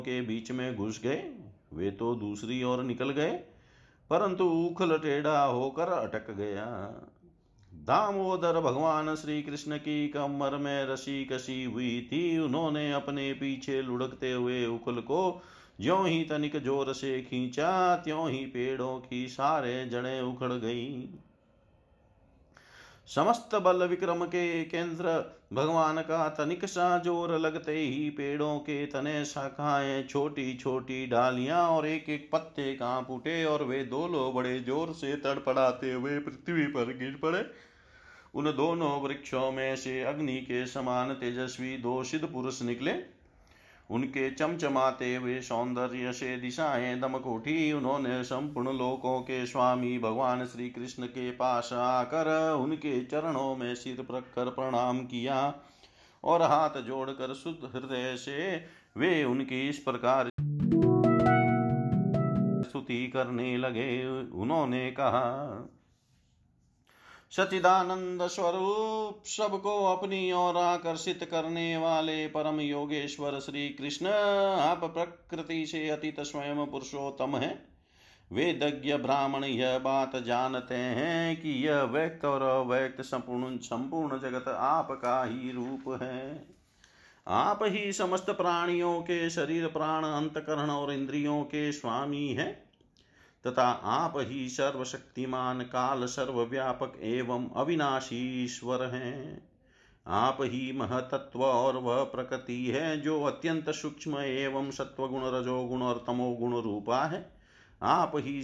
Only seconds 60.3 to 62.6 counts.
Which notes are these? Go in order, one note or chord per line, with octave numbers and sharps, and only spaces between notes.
D3
F#3 A#3
E4
B2 F#4
A#3 E5
E5
B2 F#5
A#3
C#3
E3 G3
C#3 E5
G3 A#3